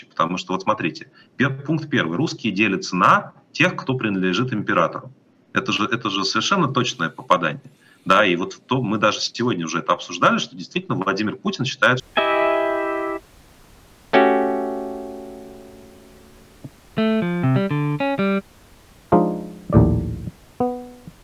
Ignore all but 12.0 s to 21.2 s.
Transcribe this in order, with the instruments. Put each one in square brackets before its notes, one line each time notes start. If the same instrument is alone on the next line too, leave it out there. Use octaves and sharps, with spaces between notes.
[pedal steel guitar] E4 G4 D#5 E5 G#5
[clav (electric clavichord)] A3 C#4 F#4 G4
[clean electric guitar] A3
F3
C3
G3
D3
C#4
G3
[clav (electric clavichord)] F3 G#3 D4 D#4 F4
A#1 D#2 A2 D5
B3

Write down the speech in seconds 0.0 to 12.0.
Потому что, вот смотрите, пункт первый. Русские делятся на тех, кто принадлежит императору. Это же, это же совершенно точное попадание. Да, и вот то, мы даже сегодня уже это обсуждали, что действительно Владимир Путин считает,